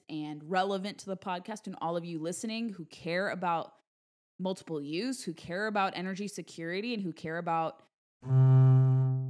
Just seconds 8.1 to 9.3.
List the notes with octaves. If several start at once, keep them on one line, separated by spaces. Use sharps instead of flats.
C3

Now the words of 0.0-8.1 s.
and relevant to the podcast and all of you listening who care about multiple use, who care about energy security, and who care about